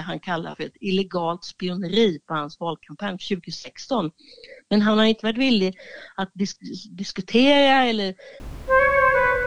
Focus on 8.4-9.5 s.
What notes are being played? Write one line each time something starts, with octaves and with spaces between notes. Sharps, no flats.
C5
C#5
C#5
C5
B4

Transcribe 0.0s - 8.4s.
han kallar för ett illegalt spioneri på hans valkampanj 2016. Men han har inte varit villig att disk diskutera eller